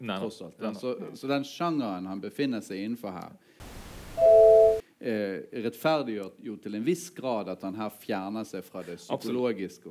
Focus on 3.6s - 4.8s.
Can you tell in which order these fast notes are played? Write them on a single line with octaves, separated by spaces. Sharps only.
E5 C5 A4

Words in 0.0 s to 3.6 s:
Nei, nei. tross alt. Nei, nei. Så, så den sjangeren han befinner seg innenfor her,